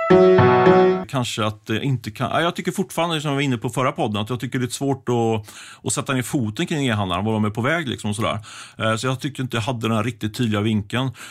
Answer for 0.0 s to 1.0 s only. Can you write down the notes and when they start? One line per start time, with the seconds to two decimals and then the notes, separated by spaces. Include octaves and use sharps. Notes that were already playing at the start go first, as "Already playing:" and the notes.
Already playing: E5
0.10 F#3
0.38 B2
0.66 F#3